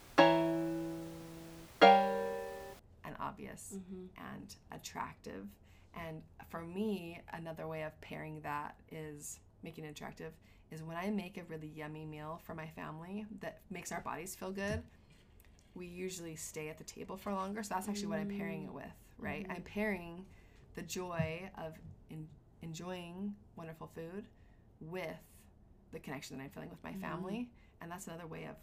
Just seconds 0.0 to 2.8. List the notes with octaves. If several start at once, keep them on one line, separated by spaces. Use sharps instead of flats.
E3 E4 C#5 A#5
G3 A#4 C#5 F5 G5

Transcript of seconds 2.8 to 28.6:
and obvious mm-hmm. and attractive. And for me, another way of pairing that is making it attractive is when I make a really yummy meal for my family that makes our bodies feel good, we usually stay at the table for longer. So that's actually what I'm pairing it with, right? I'm mm-hmm. pairing the joy of in, enjoying wonderful food with the connection that I'm feeling with my mm-hmm. family. And that's another way of,